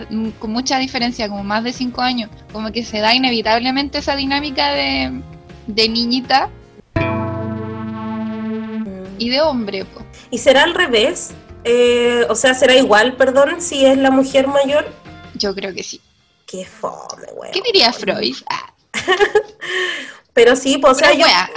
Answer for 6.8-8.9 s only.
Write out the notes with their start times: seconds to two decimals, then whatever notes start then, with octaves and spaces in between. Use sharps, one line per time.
6.96 G2 B2 A3 E4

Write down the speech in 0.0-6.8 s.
mm, con mucha diferencia, como más de cinco años. Como que se da inevitablemente esa dinámica de, de niñita